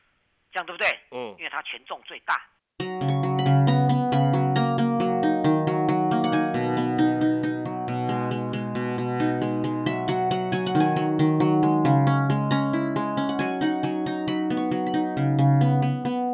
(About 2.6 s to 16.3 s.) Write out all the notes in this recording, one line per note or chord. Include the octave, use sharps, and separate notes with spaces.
F#3 A#5
C#3
C#6
F#3
B5
C#3
B3 A#5
B3
C#3 B5
F#3
A#3 A#5
A#3
F#3
D#4
D#3
F#3
F#3
A#3
F#5
D#4 G#5
B2
B3
D#4
D#4
D#4
F#3
B2
G#3
G#3
G#3
B2
B2
D#4
G#3
G#3
F#3 E5
F#3 F#5
F#3 F#5
F#3 G#5
F#5
D#3
G#5
F#3
D#3
F#3
G#3
C#3
C#4
G#3
C#4 A#5
E4
G#3
C#4
F#5
F#3 G#5
D#4 F#5
F#3 G#5
D#4 A#5
F#3 B5
B3
C#6
F#3
B5
D#4
C#3
C#3
B3
B3
B3